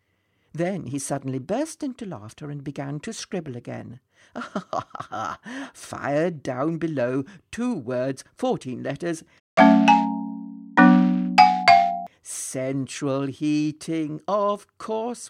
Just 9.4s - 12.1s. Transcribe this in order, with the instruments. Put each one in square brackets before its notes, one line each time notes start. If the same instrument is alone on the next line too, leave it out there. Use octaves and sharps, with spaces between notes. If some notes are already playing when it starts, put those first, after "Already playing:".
[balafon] F#3 A3 C#4 E5 F#5
G#5 A#5
F#3 B3 D4
F#5 G#5
F5 G5